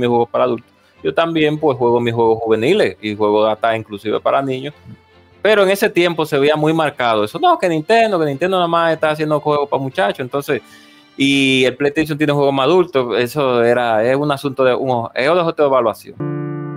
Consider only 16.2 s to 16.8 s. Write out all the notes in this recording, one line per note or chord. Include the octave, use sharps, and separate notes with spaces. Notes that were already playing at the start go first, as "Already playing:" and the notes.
Already playing: D3 F3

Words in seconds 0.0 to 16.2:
mis juegos para adultos, yo también pues juego mis juegos juveniles y juego hasta inclusive para niños. Pero en ese tiempo se veía muy marcado eso, no, que Nintendo, que Nintendo nada más está haciendo juegos para muchachos, entonces y el PlayStation tiene un juego más adulto, eso era, es un asunto de un es de evaluación.